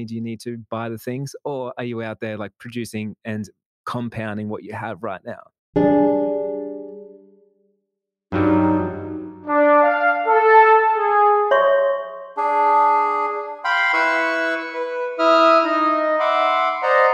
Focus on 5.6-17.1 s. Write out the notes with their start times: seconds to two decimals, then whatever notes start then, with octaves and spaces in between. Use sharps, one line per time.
5.76 G3 D4 G#4
8.32 G2 F#3 G3 D#4
9.46 D4
9.83 F5
10.26 A4
10.95 G#4
11.51 C#5 E5 C6 C#6
12.37 D4 G#4
13.65 F5 G5 B5 C6
13.94 E4 B4 C#6 E6
14.74 B4
15.19 E4 E5 D#6 F6
15.64 D#4 D#5
16.20 E5 F#5 B5 C6 D6
16.82 C5 D5 D#5 F#5 A#5 C6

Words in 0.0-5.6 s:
Do you need to buy the things, or are you out there like producing and compounding what you have right now?